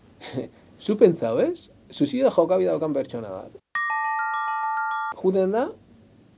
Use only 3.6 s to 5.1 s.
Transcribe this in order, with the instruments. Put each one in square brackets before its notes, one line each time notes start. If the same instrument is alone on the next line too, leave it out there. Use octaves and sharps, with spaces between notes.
[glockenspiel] D6 A#6
A5
A5
F6
D6
A5
A5
F6
D6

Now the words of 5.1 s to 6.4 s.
Juden da,